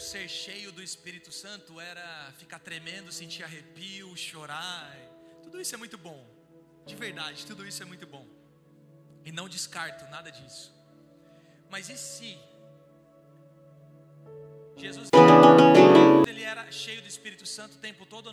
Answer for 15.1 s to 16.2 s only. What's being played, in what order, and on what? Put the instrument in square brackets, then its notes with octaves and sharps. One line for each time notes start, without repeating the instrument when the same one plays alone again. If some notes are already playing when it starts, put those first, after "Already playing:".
[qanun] C#3 E3 B3 B4
D4
C#4
C#4
C#3 F#3 A3 D4
E4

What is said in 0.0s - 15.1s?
ser cheio do Espírito Santo era ficar tremendo, sentir arrepio, chorar. Tudo isso é muito bom, de verdade, tudo isso é muito bom, e não descarto nada disso. Mas e se Jesus